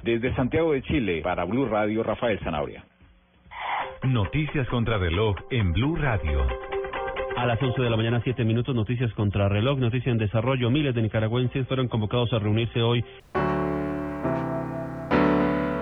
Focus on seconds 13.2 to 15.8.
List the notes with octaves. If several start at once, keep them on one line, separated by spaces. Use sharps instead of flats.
D2 D3 F#3 F#4
D2 C3 E3
D2 D3 F#3 B3
B3